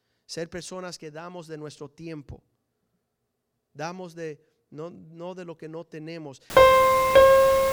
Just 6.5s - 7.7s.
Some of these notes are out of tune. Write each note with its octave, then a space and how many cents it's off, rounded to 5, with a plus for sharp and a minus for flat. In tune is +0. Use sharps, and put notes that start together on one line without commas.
C5 +0
C5 +40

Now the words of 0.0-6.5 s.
ser personas que damos de nuestro tiempo, damos de, no, de lo que no tenemos.